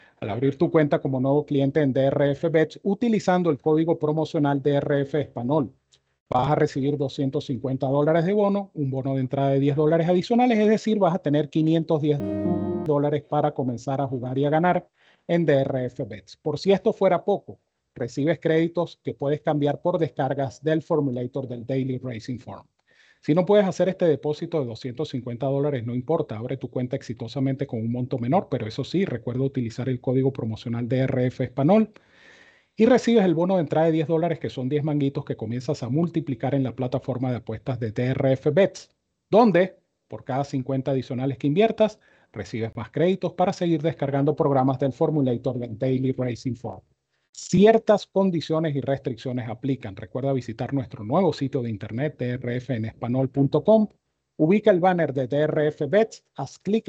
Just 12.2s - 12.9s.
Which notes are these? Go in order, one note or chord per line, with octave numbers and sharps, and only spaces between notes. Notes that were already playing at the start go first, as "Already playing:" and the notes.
Already playing: G2 D#4
F3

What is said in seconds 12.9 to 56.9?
dólares para comenzar a jugar y a ganar en DRF Bets. Por si esto fuera poco, recibes créditos que puedes cambiar por descargas del formulator del Daily Racing Form. Si no puedes hacer este depósito de 250 dólares, no importa, abre tu cuenta exitosamente con un monto menor, pero eso sí, recuerda utilizar el código promocional DRF Español y recibes el bono de entrada de 10 dólares, que son 10 manguitos que comienzas a multiplicar en la plataforma de apuestas de DRF Bets, donde por cada 50 adicionales que inviertas, recibes más créditos para seguir descargando programas del Formulator Daily Racing Form. Ciertas condiciones y restricciones aplican. Recuerda visitar nuestro nuevo sitio de internet drfenespanol.com. Ubica el banner de DRF Bets, haz clic